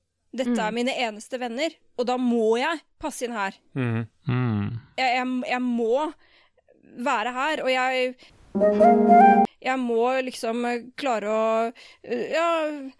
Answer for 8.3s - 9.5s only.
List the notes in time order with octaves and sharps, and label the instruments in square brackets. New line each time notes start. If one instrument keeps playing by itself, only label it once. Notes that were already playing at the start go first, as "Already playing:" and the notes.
[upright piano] G3
[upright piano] G#3 [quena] D#5
[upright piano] A#3 [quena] D#5
[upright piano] G#3 [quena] F5
[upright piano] G3 [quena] F5
[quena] G5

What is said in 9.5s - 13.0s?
jeg må liksom klare å øh, ja,